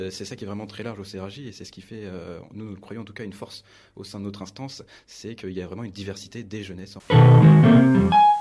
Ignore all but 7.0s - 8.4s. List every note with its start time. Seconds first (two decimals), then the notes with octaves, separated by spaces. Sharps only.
7.10 B2 D#3 A4 B4
7.41 D#3 G#3 F#4
7.63 C3 A3 A#3
7.75 C3
7.95 F2 G3
8.12 G#5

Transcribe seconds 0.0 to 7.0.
c'est ça qui est vraiment très large au CRJ et c'est ce qui fait, nous, nous le croyons en tout cas, une force au sein de notre instance, c'est qu'il y a vraiment une diversité des jeunesses en